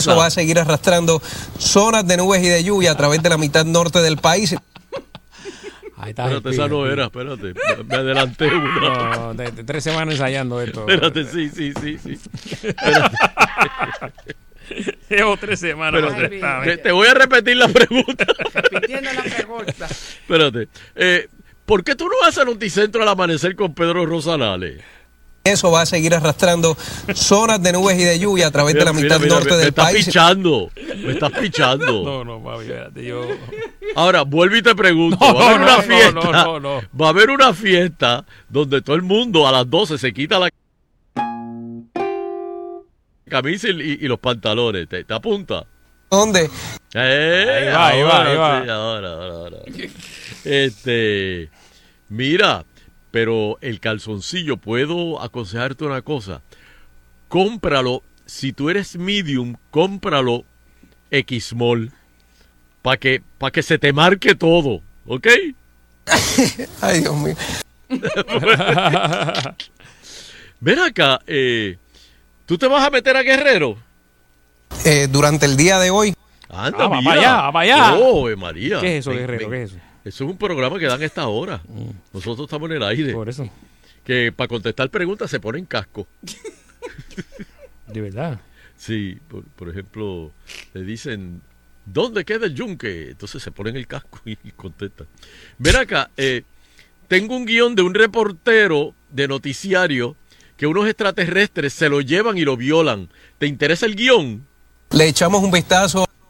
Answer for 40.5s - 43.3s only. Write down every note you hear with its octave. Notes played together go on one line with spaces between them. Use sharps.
A#2 G#5
F4 G4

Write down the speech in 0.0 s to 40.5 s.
Eso va a seguir arrastrando zonas de nubes y de lluvia a través de la mitad norte del país. Ahí está. Espérate, esa no era, espérate. Me, me adelanté una. No, de- de tres semanas ensayando esto. Espérate, sí, sí, sí, sí. Espérate. Llevo tres semanas. Espérate, te, te voy a repetir la pregunta. Repitiendo la pregunta. Espérate. Eh, ¿Por qué tú no vas a Noticentro al amanecer con Pedro Rosalales? Eso va a seguir arrastrando zonas de nubes y de lluvia a través de la Mira, mitad mira, norte me, me del estás país. pichando. Me estás pichando. No, no, papi, espérate, yo... Ahora, vuelvo y te pregunto. No, va a haber no, una no, fiesta. no, no, no. Va a haber una fiesta donde todo el mundo a las 12 se quita la